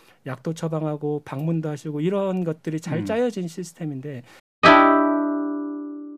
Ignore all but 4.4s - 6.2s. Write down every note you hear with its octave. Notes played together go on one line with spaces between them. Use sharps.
D4 E4 G4 D#5